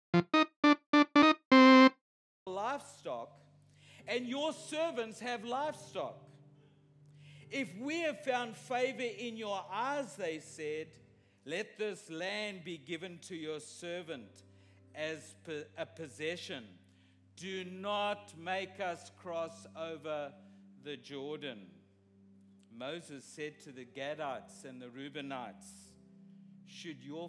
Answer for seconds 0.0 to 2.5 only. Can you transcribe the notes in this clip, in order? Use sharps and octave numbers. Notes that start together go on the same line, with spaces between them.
F3
D#4
D4
D4
D4
D#4
C4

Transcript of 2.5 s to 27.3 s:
livestock, and your servants have livestock. If we have found favor in your eyes, they said, let this land be given to your servant as a possession. Do not make us cross over the Jordan. Moses said to the Gadites and the Reubenites, Should your